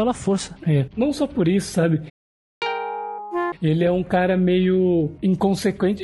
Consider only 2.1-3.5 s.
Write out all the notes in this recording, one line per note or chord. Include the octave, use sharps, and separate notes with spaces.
G#3 A#4 G5
F4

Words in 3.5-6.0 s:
Ele é um cara meio inconsequente.